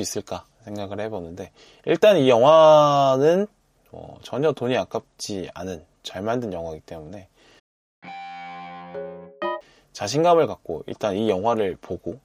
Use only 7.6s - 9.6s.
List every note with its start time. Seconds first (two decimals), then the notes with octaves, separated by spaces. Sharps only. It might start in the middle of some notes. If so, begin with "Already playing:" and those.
8.04 F2 G5
8.94 G#4 C#5
9.42 F4 D5 D#5 G#5 B5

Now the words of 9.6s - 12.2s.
자신감을 갖고 일단 이 영화를 보고